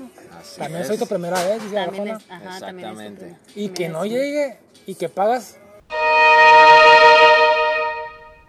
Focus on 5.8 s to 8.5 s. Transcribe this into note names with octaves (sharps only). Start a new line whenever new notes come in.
A#4 D#5